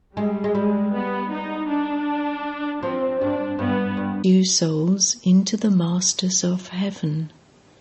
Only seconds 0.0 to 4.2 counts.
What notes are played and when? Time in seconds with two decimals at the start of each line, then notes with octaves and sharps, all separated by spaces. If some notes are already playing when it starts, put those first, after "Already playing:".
0.17 G3 G#3
0.44 G#3
0.55 G3 G#3
0.93 B3
1.31 D#4
1.69 D4
2.83 F3 C4
3.21 G2 D4
3.59 G2 B3
3.97 G2